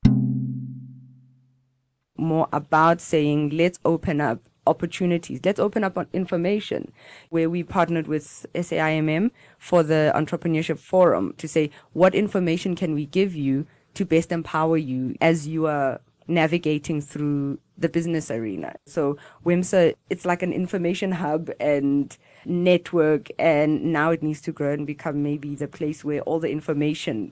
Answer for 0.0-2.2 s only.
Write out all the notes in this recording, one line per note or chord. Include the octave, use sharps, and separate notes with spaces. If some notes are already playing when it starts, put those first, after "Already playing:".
C3 G#3 B3 C4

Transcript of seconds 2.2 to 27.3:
more about saying, let's open up opportunities. Let's open up on information where we partnered with SAIMM for the entrepreneurship forum to say, what information can we give you to best empower you as you are navigating through the business arena. So WIMSA, it's like an information hub and network and now it needs to grow and become maybe the place where all the information,